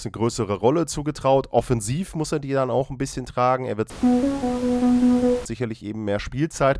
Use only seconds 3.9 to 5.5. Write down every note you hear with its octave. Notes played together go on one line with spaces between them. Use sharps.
B3
C#4
B3
B3
B3
B3
B3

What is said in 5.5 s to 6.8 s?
sicherlich eben mehr Spielzeit